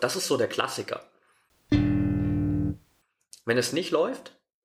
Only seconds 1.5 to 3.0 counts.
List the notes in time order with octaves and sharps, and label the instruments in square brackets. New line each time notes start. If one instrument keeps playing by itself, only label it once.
[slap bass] D#1 G2 A#2 D4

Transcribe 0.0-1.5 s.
Das ist so der Klassiker.